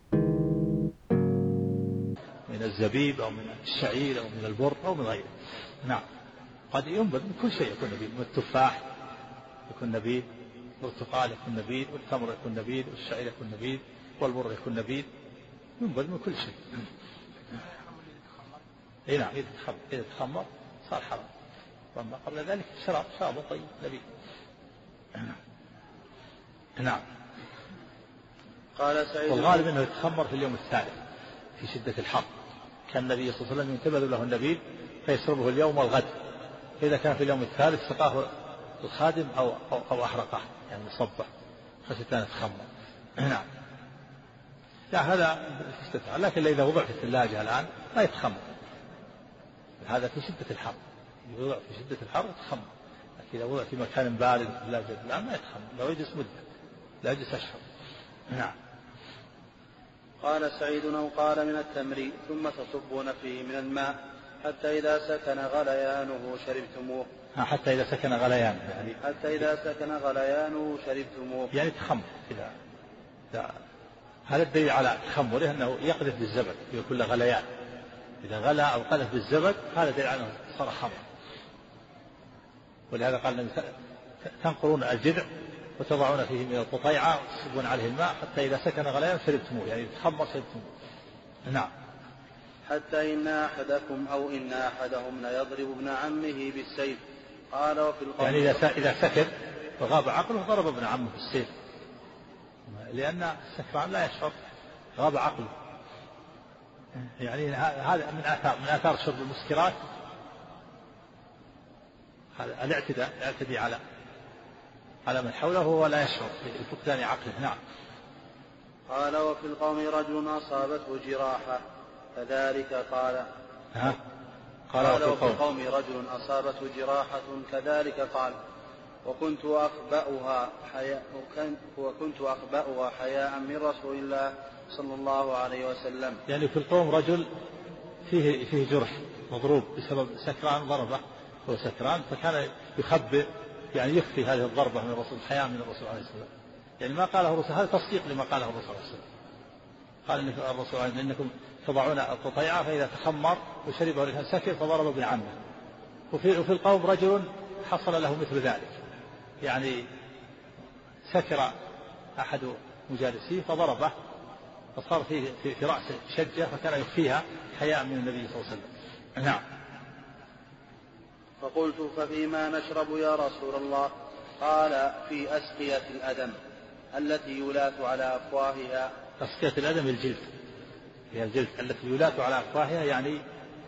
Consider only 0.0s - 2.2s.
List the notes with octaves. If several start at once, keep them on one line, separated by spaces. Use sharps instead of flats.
C#2 D#3 E3 G#3
G#2 C#3 F#3 A#3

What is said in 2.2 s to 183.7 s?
من الزبيب أو من الشعير أو من البر أو من غيره. نعم. قد ينبذ من كل شيء يكون نبيذ من التفاح يكون نبيذ والبرتقال يكون نبيذ والتمر يكون نبيذ والشعير يكون نبيذ والبر يكون نبيذ ينبذ من كل شيء. اي نعم إذا تخمر إذا تخمر صار حرام. وأما قبل ذلك شراب شراب طيب نبيذ نعم. قال سعيد والغالب إنه يتخمر في اليوم الثالث في شدة الحر. كان النبي صلى الله عليه وسلم ينتبذ له النبيذ فيشربه اليوم والغد. فاذا كان في اليوم الثالث سقاه الخادم أو أو, أو أحرقه يعني صبه خشيه أن يتخمر. نعم. لا هذا استثناء. لكن إذا وضع في الثلاجة الآن ما يتخمر. هذا في شدة الحر. يوضع في شدة الحر يتخمر لكن إذا وضع في مكان بارد في الثلاجة الآن ما يتخمر. لو يجلس مدة لا يجلس أشهر. نعم. قال سعيد أو قال من التمر ثم تصبون فيه من الماء حتى إذا سكن غليانه شربتموه. حتى إذا سكن غليانه يعني حتى إذا سكن غليانه شربتموه. يعني تخمر إذا إذا هذا الدليل على تخمره أنه يقذف بالزبد يكون له غليان. إذا غلى أو قذف بالزبد هذا دليل على أنه صار خمر. ولهذا قال النبي تنقرون الجذع وتضعون فيه من القطيعة وتصبون عليه الماء حتى إذا سكن غليان شربتموه يعني تخمر شربتموه نعم. حتى إن أحدكم أو إن أحدهم ليضرب ابن عمه بالسيف. قال وفي القول يعني إذا إذا سكت وغاب عقله ضرب ابن عمه بالسيف. لأن السكران لا يشعر غاب عقله. يعني هذا من آثار من آثار شرب المسكرات. الاعتداء يعتدي على على من حوله وهو لا يشعر بفقدان عقله. نعم. قال وفي القوم رجل أصابته جراحة كذلك قال. ها؟ قال, قال وفي القوم. رجل أصابته جراحة كذلك قال. وكنت أخبأها حياء وكنت أخبأها حياء من رسول الله صلى الله عليه وسلم. يعني في القوم رجل فيه فيه جرح مضروب بسبب سكران ضربة هو سكران فكان يخبئ يعني يخفي هذه الضربة من الرسول حياء من الرسول عليه الصلاة والسلام. يعني ما قاله الرسول هذا تصديق لما قاله الرسول عليه والسلام. قال إن الرسول عليه إنكم تضعون القطيعة فإذا تخمر وشربه الإنسان سكر فضرب بعمه. وفي وفي القوم رجل حصل له مثل ذلك. يعني سكر أحد مجالسيه فضربه فصار في في, في رأسه شجة فكان يخفيها حياء من النبي صلى الله عليه وسلم. نعم. فقلت ففيما نشرب يا رسول الله قال في أسقية الأدم التي يلات على أفواهها أسقية الأدم الجلد هي الجلد التي يلات على أفواهها يعني